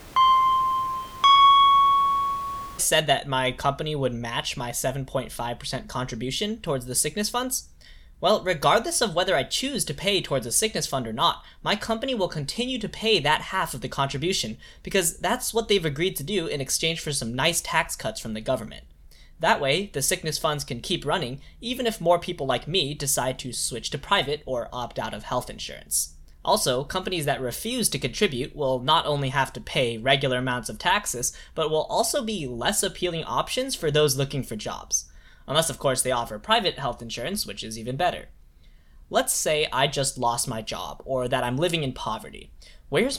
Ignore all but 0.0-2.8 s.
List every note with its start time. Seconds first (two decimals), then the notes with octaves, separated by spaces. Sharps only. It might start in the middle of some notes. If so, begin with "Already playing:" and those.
0.16 C6
1.24 C#6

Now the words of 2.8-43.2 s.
said that my company would match my 7.5% contribution towards the sickness funds? Well, regardless of whether I choose to pay towards a sickness fund or not, my company will continue to pay that half of the contribution because that's what they've agreed to do in exchange for some nice tax cuts from the government. That way, the sickness funds can keep running even if more people like me decide to switch to private or opt out of health insurance. Also, companies that refuse to contribute will not only have to pay regular amounts of taxes, but will also be less appealing options for those looking for jobs unless, of course, they offer private health insurance, which is even better. Let's say I just lost my job, or that I'm living in poverty. Where's